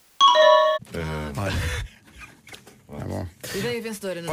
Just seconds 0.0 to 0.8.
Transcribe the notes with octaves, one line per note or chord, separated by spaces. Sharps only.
C#6
B5
D#5
D5